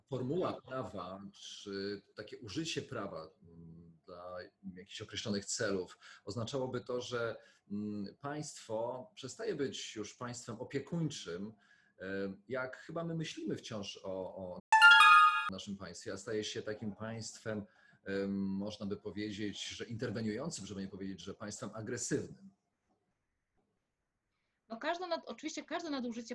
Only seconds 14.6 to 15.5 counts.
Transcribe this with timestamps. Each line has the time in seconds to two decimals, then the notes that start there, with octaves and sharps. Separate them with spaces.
14.72 A5
14.82 F6
14.91 G#6
15.00 D#6